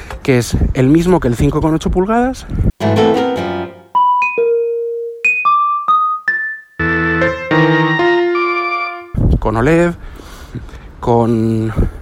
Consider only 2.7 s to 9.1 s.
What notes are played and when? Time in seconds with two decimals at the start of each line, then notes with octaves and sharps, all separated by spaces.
2.80 G#2 E3 F#3 A3
2.96 E3 A3 A#3 C4 F#4 A4
3.14 B3 C4 G4 A#4
3.36 F#2 F3 G3
3.95 B5
4.22 D#7
4.38 A#4
5.25 D#7
5.45 D6
5.88 D#6
6.28 A6
6.79 E2 A4
7.21 C5
7.51 D#3 E3 A#5
7.99 F4
8.35 D6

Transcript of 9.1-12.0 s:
con OLED, con